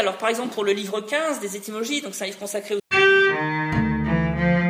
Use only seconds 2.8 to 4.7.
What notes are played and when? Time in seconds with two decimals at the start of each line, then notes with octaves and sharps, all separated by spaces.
2.91 G4
3.32 D#3
3.72 D2
4.05 E3
4.36 F3